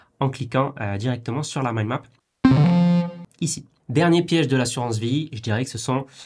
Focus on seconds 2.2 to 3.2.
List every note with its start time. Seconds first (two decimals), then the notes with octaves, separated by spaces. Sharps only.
2.45 C4
2.51 C3
2.57 D3
2.64 F3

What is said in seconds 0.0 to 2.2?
en cliquant euh, directement sur la mind map